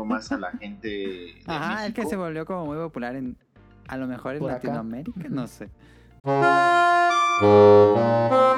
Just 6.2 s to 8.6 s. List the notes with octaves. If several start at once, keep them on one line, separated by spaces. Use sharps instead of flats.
C#3
F4
D6
G#2
A#2
C4